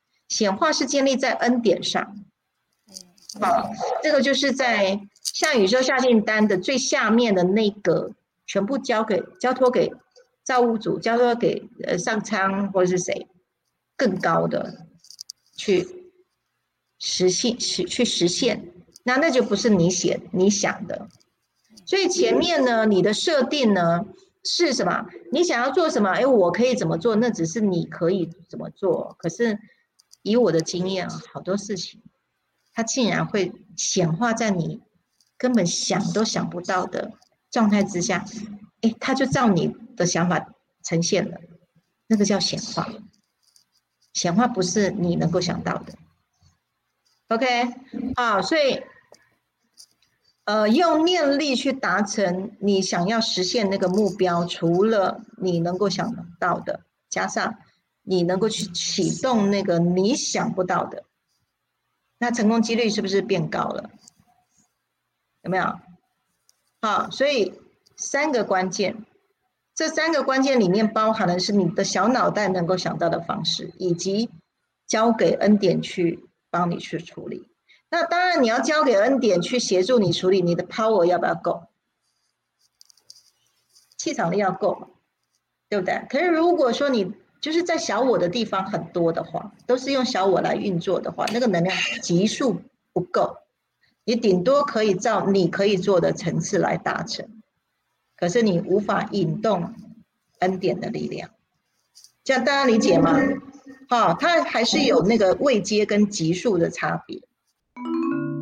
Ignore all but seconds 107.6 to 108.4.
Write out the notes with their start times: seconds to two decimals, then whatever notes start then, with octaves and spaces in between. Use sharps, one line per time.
107.77 B3
107.85 E4
107.94 C4
108.03 C#4
108.11 D3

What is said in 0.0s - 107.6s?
显化是建立在恩典上。好，这个就是在向宇宙下订单的最下面的那个，全部交给交托给造物主，交托给呃上苍或者是谁更高的去实现实去实现，那那就不是你写你想的。所以前面呢，你的设定呢是什么？你想要做什么？哎，我可以怎么做？那只是你可以怎么做。可是以我的经验啊，好多事情，它竟然会显化在你根本想都想不到的状态之下，哎，它就照你的想法呈现了。那个叫显化，显化不是你能够想到的。OK，啊，所以。呃，用念力去达成你想要实现那个目标，除了你能够想到的，加上你能够去启动那个你想不到的，那成功几率是不是变高了？有没有？好，所以三个关键，这三个关键里面包含的是你的小脑袋能够想到的方式，以及交给恩典去帮你去处理。那当然，你要交给恩典去协助你处理，你的 power 要不要够？气场力要够，对不对？可是如果说你就是在小我的地方很多的话，都是用小我来运作的话，那个能量级数不够，你顶多可以照你可以做的层次来达成，可是你无法引动恩典的力量，这样大家理解吗？好，它还是有那个位阶跟级数的差别。